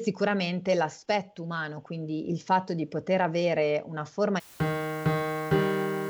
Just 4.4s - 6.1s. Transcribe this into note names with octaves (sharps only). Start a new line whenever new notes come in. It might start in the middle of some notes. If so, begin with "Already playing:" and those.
D#3
D#3
D#3 G3